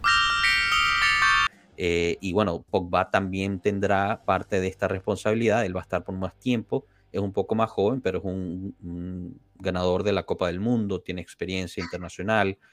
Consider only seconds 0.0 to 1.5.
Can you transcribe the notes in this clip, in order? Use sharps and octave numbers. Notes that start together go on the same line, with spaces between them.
D6 E6 F6 G6 A#6 F7
F6
A#6 B6 C#7 D7
D#6 E6 C#7 F7 G7
D6 A6 A#6 C#7 F7 G7
C#6 D6 G6 A6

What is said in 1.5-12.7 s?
Eh, y bueno, Pogba también tendrá parte de esta responsabilidad. Él va a estar por más tiempo. Es un poco más joven, pero es un, un ganador de la Copa del Mundo, tiene experiencia internacional.